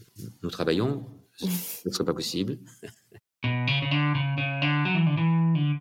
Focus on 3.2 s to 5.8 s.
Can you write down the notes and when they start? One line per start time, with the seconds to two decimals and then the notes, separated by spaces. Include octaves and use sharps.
3.44 B2
3.67 C#3
3.82 C#3
3.91 D3
4.15 C#3
4.38 C#3
4.62 D3
4.85 F#3
4.95 E3
5.07 D3
5.17 E3
5.55 D3